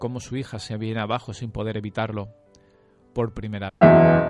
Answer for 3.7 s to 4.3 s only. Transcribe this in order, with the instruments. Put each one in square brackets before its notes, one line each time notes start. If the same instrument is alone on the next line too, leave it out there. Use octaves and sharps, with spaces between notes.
[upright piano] F#1 E2 B2 E5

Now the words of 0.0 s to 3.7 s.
cómo su hija se viene abajo sin poder evitarlo. Por primera